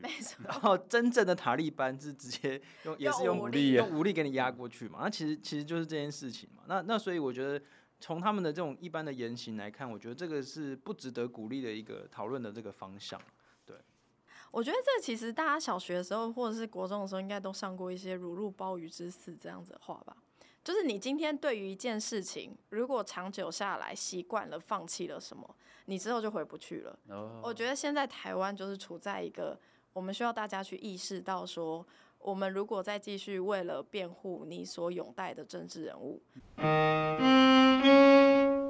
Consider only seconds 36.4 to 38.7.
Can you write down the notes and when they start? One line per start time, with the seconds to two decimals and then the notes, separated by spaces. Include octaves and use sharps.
36.60 D#3
37.21 C4
37.82 C#4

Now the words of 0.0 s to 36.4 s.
没错。然后真正的塔利班是直接用，也是用武力，用武力给你压过去嘛。那其实其实就是这件事情嘛。那那所以我觉得从他们的这种一般的言行来看，我觉得这个是不值得鼓励的一个讨论的这个方向。我觉得这其实大家小学的时候或者是国中的时候，应该都上过一些“如入鲍鱼之肆”这样子的话吧。就是你今天对于一件事情，如果长久下来习惯了，放弃了什么，你之后就回不去了。Oh. 我觉得现在台湾就是处在一个我们需要大家去意识到说，我们如果再继续为了辩护你所拥戴的政治人物